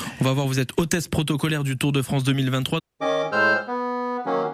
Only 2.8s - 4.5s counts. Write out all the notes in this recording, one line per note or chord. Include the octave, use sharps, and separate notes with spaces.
D#3 C#4 D#5 D6
A2 G#3 C5 E6 F6 G6
B3
D#3 F#3 A#3 C#4